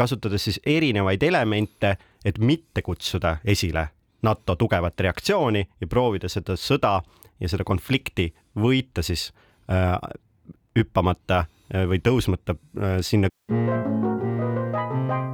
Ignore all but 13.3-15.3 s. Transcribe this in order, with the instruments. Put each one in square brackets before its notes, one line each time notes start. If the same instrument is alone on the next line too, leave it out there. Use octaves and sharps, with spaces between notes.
[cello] A#2 [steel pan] G#4
[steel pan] C5 E5
[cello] A2 [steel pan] C#4
[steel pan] F#4 A#4
[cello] A#2 [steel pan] G4
[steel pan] B4 D#5
C5
D#5 G#5 B5
[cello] C3 [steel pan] A4
[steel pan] C5 D#5 G5 C6